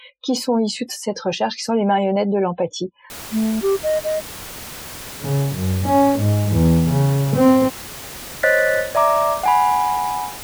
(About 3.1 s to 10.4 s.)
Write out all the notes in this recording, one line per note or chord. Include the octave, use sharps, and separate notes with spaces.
A3
G4
D#5
D#5
C#3
F#2
C#4
G#2
E2
C#3
C4
C5 C#5 D#5 F#6 A6 B6
D5 E5 A#5 D6
F#5 G#5 B5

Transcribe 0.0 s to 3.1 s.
qui sont issues de cette recherche, qui sont les marionnettes de l'empathie,